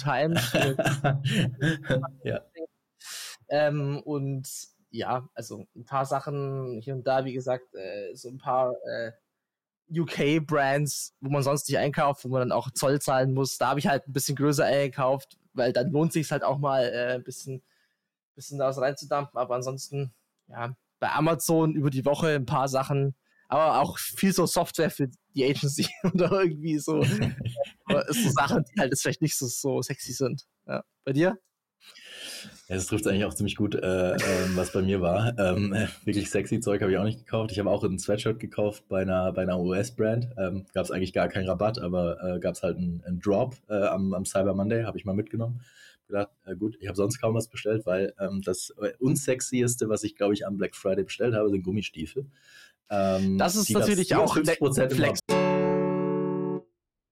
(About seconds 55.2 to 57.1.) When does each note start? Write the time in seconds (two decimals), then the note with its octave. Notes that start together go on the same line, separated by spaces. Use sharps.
55.29 D3 F#3 A4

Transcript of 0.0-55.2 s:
Times. ja. Ähm, und ja, also ein paar Sachen hier und da, wie gesagt, äh, so ein paar äh, UK-Brands, wo man sonst nicht einkauft, wo man dann auch Zoll zahlen muss. Da habe ich halt ein bisschen größer eingekauft, weil dann lohnt sich halt auch mal äh, ein bisschen bisschen da was reinzudampfen. Aber ansonsten, ja, bei Amazon über die Woche ein paar Sachen, aber auch viel so Software für die Agency oder irgendwie so, so Sachen, die halt jetzt vielleicht nicht so, so sexy sind. Ja. Bei dir? Ja, das trifft eigentlich auch ziemlich gut, äh, äh, was bei mir war. Ähm, wirklich sexy Zeug habe ich auch nicht gekauft. Ich habe auch ein Sweatshirt gekauft bei einer, bei einer US-Brand. Ähm, gab es eigentlich gar keinen Rabatt, aber äh, gab es halt einen, einen Drop äh, am, am Cyber Monday, habe ich mal mitgenommen gedacht, äh, gut, ich habe sonst kaum was bestellt, weil ähm, das unsexieste, was ich, glaube ich, am Black Friday bestellt habe, sind Gummistiefel. Ähm, das ist natürlich das, auch ein Flex.